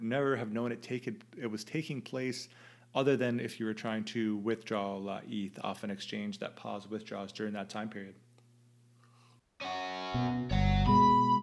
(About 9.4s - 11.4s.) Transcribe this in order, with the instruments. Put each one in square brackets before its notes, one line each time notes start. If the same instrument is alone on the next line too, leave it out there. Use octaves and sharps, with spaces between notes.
[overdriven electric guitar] C#4 F#4
[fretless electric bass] B2
[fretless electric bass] G1 [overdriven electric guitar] C#5 F#5
[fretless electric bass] B2 G#3 [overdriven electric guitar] B5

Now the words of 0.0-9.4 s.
never have known it take it, it was taking place. Other than if you were trying to withdraw uh, ETH off an exchange that paused withdrawals during that time period.